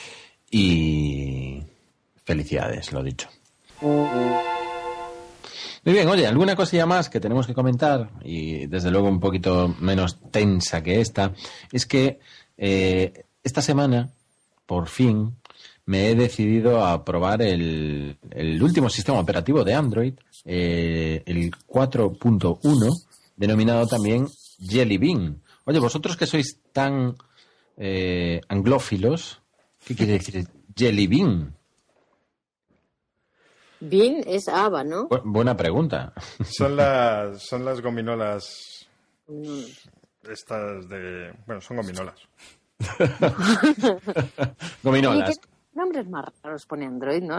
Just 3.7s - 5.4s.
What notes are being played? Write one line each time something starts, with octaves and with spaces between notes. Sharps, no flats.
D3 F4 B4 F5 A5
B2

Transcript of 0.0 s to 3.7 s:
y felicidades, lo dicho.